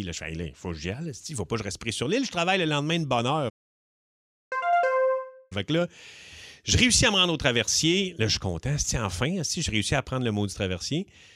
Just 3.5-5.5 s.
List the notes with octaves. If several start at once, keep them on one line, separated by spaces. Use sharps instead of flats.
C5
F5
F5
C5